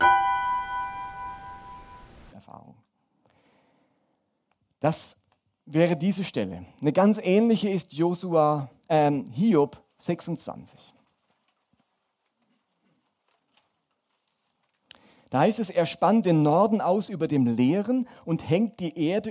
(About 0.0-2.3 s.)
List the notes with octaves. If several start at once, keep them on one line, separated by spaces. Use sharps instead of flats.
G5 B5 F#6